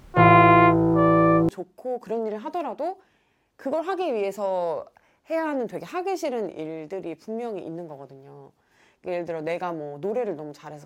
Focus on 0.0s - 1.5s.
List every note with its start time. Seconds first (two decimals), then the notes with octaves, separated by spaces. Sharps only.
0.16 A1 F4
0.96 D5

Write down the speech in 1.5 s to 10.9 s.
좋고 그런 일을 하더라도 그걸 하기 위해서 해야 하는 되게 하기 싫은 일들이 분명히 있는 거거든요. 예를 들어 내가 뭐 노래를 너무 잘해서